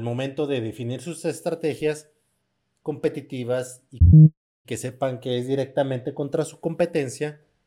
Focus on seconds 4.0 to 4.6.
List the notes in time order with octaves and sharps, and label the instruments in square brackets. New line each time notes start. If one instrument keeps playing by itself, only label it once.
[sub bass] E2
F2
D#3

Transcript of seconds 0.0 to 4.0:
momento de definir sus estrategias competitivas y